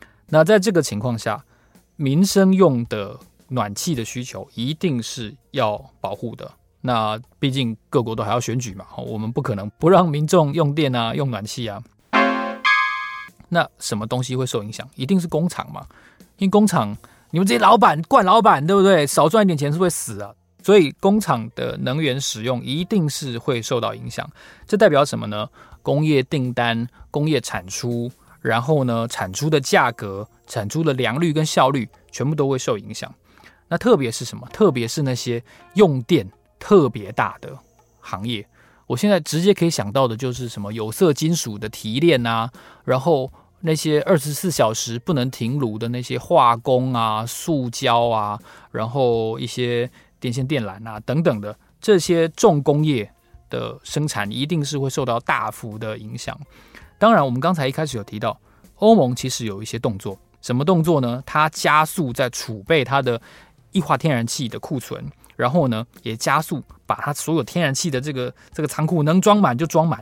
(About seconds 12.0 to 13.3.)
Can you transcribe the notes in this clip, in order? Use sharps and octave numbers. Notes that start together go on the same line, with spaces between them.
A3 C4 F4 G4 C5 C#5
C6 D6 D#6 G#6 C#7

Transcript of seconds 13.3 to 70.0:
那什么东西会受影响？一定是工厂嘛，因为工厂你们这些老板惯老板，对不对？少赚一点钱是会死啊。所以工厂的能源使用一定是会受到影响，这代表什么呢？工业订单、工业产出，然后呢，产出的价格、产出的良率跟效率，全部都会受影响。那特别是什么？特别是那些用电特别大的行业，我现在直接可以想到的就是什么有色金属的提炼啊，然后那些二十四小时不能停炉的那些化工啊、塑胶啊，然后一些。电线电缆啊，等等的这些重工业的生产，一定是会受到大幅的影响。当然，我们刚才一开始有提到，欧盟其实有一些动作，什么动作呢？它加速在储备它的液化天然气的库存，然后呢，也加速把它所有天然气的这个这个仓库能装满就装满。